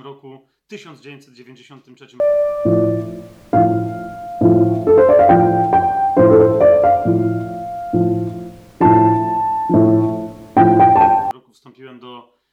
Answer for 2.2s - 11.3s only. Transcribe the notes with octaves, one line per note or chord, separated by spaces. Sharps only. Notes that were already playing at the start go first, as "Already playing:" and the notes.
Already playing: D5
A2 F3
A2 F3 F5
A2 F3
A4
C5
D5
F5
A2 F3 G5
G5
A2 F3 C5
A4
C5
D5
F5
A2 F3
A2 F3
A2 F3 A5
A2 F3
A2 F3 G5
G5
A5
G5